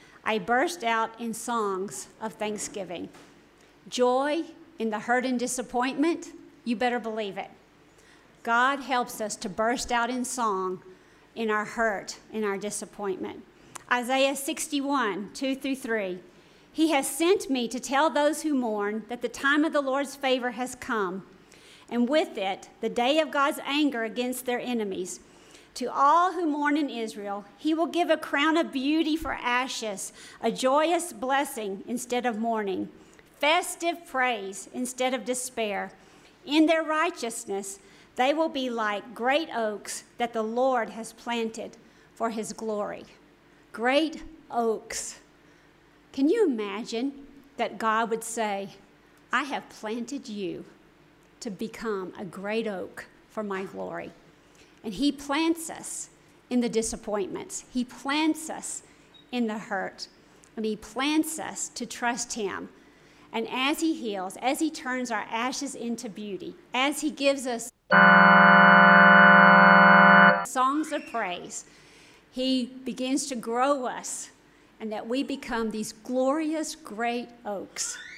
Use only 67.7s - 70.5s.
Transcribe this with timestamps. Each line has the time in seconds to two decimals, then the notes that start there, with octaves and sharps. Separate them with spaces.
67.91 F3 G3 F#6